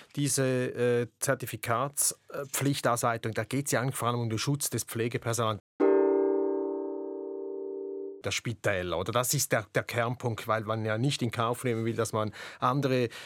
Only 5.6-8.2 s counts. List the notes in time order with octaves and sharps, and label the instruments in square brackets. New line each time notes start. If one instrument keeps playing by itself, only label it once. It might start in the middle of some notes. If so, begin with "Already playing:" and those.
[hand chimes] D4 E4 G4 A4 A#4 D5